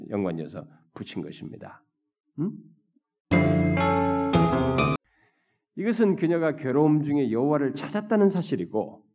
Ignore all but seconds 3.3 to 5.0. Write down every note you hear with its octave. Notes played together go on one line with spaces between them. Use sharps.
F#2 D3 F3 G3 E4 C7
C#4 A4
A1 E2 E3 G#4
C3
D2 D6 D#6